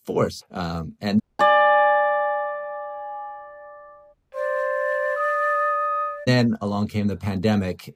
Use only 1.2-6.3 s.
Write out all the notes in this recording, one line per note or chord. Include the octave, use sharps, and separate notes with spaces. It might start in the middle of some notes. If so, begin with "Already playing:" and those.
D5 G#5
C5 D5
D#6